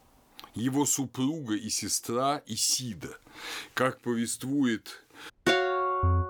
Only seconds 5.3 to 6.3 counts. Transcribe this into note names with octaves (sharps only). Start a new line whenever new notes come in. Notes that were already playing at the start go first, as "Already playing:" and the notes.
F#4 C#5 F5
F2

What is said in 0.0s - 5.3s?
его супруга и сестра Исида, как повествует